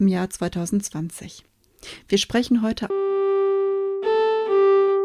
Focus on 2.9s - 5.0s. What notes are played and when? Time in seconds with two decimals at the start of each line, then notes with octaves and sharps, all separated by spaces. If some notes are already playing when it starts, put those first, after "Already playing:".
Already playing: G4
4.03 A4
4.48 G4